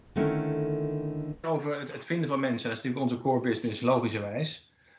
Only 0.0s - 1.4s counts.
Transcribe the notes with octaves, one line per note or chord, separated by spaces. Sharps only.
D3 D#3 A3 C#4 E4 A#4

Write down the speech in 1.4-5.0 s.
over het, het, vinden van mensen, dat is natuurlijk onze core business, logischerwijs.